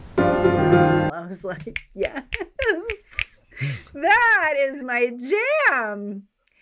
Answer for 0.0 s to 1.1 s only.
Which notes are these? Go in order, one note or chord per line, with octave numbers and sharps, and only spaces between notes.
G2 F3 F4
F3 F4
D#3
F3 F4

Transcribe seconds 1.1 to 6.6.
I was like, yes that is my jam.